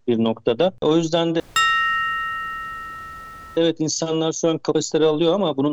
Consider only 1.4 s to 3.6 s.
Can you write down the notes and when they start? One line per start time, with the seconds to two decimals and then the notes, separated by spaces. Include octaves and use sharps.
1.56 E6 A#6 F7